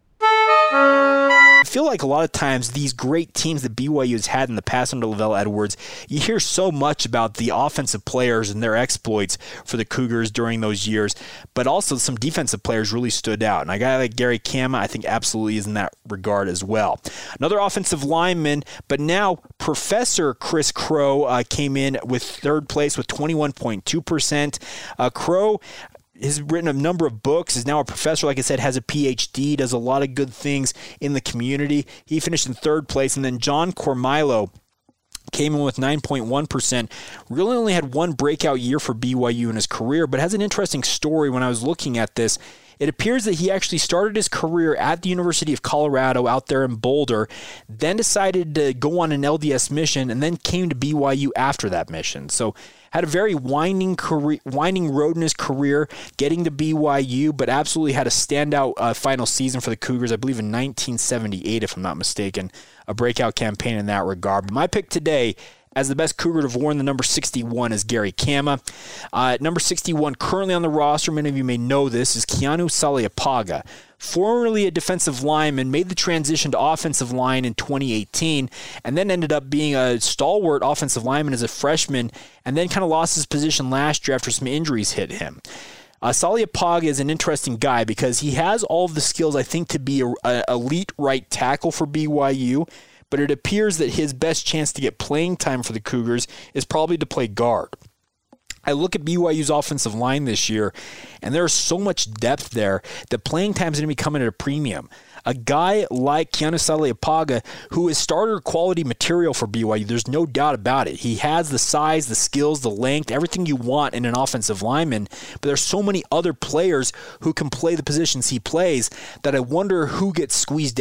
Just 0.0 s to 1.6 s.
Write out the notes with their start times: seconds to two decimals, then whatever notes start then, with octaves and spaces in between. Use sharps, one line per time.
0.22 A4
0.48 D#5
0.72 C#4
1.29 B5